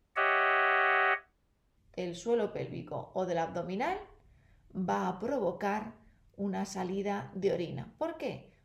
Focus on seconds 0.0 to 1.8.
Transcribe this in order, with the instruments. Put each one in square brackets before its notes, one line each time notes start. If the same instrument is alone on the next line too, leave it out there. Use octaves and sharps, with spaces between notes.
[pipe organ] G4 C#5 D#5 E5 F#5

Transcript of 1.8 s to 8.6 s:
el suelo pélvico o del abdominal, va a provocar una salida de orina. ¿Por qué?